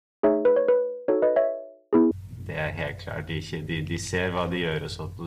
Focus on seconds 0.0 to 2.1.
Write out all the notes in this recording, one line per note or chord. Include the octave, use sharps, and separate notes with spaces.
A3 D#4 G#4 C#5 E5
B4
C#5
B4
D#4 F#4 A4 C#5
B4 D#5
C#5 E5
B3 E4 G#4